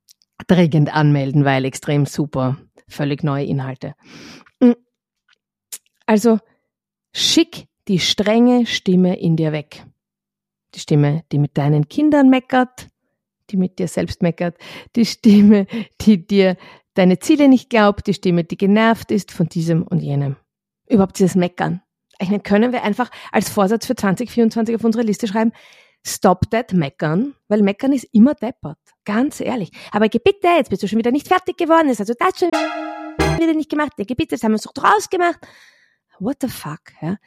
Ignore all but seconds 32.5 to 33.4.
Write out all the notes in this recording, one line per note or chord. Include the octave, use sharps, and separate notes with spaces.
D#4 E5 F5 G#5
D2 D#3 E4 G4 G#5 C7